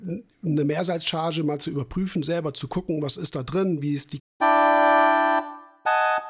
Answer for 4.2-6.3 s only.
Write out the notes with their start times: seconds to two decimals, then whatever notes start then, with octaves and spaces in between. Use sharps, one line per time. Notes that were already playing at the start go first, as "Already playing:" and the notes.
4.41 D4 E4 D5 G5
5.86 D#5 F#5 G#5 A5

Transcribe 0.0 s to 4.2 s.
eine Mehrsalzcharge mal zu überprüfen, selber zu gucken, was ist da drin, wie ist die